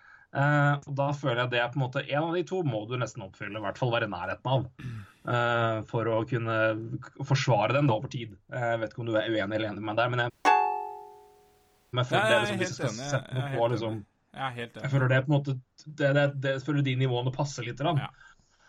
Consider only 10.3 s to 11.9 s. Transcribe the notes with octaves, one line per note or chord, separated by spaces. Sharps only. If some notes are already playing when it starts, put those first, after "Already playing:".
F#4 G#4 A5